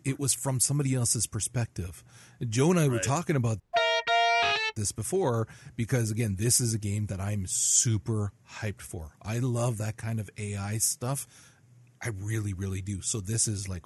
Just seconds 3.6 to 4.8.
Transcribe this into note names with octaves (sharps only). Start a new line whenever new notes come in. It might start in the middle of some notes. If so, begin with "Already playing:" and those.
F5
A#4 E5
A#4 F5
G#4
A4